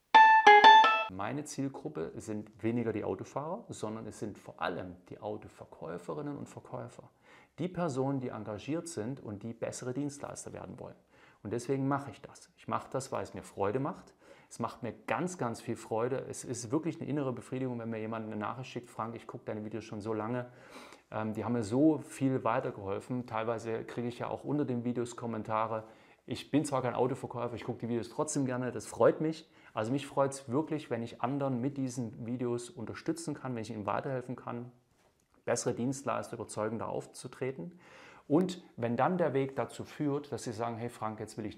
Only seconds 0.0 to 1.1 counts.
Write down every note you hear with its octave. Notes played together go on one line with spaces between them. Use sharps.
A5
G#4
A5
E5